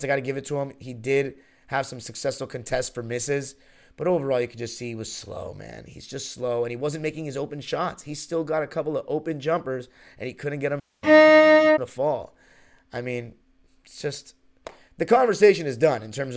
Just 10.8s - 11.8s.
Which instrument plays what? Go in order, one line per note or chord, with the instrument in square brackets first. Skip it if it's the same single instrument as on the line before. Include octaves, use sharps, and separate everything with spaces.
[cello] D#4